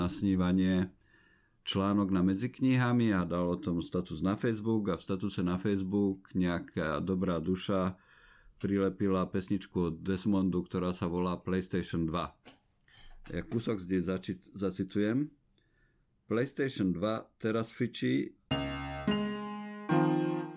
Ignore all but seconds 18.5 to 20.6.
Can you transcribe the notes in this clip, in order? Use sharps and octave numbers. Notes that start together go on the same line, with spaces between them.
C#2 F7
G#3 F7
D#3 F3 C4